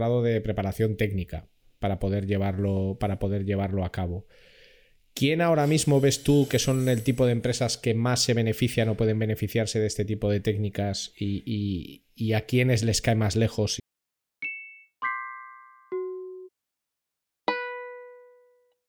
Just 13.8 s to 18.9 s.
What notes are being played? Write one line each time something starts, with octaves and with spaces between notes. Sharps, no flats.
C#7 E7
C6 D6 G6 B6 C7
F#4
B4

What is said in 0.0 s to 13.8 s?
grado de preparación técnica para poder llevarlo, para poder llevarlo a cabo. ¿Quién ahora mismo ves tú que son el tipo de empresas que más se benefician o pueden beneficiarse de este tipo de técnicas y, a quiénes les cae más lejos